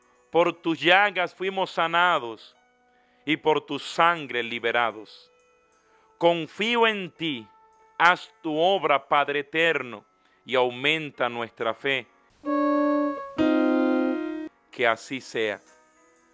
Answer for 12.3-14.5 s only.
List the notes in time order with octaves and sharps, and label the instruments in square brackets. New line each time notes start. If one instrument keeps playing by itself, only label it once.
[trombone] D4 [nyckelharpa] C#5
[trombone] C4 [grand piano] D#4 [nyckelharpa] F4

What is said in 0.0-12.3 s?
por tus llagas fuimos sanados y por tu sangre liberados. Confío en ti, haz tu obra, Padre eterno, y aumenta nuestra fe,